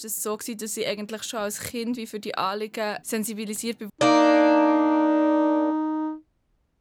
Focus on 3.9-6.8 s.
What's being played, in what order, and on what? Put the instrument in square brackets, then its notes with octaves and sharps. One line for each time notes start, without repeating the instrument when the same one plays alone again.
[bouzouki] A#3 D4 [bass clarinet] D#4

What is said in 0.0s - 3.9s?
war es so, gewesen, dass ich eigentlich schon als Kind wie für die Anliegen sensibilisiert